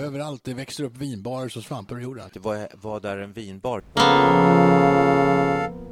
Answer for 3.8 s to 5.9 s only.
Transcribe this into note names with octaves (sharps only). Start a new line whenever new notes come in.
C#3 F3 A#3 B3 A4 F5